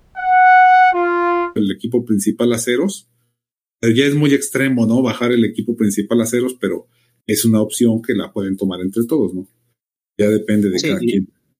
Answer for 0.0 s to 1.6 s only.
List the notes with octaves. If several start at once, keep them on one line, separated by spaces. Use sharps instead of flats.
F#5
F4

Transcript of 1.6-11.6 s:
el equipo principal a ceros. Eh, Ya es muy extremo, ¿no? Bajar el equipo principal a ceros, pero es una opción que la pueden tomar entre todos, ¿no? Ya depende de Sí, cada quien.